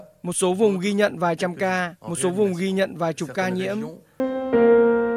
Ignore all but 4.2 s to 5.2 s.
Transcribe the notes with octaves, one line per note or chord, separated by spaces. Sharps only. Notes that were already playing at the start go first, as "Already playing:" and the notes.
Already playing: C4 C5
A#3 A#4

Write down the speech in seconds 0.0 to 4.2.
Một số vùng ghi nhận vài trăm ca, một số vùng ghi nhận vài chục ca nhiễm.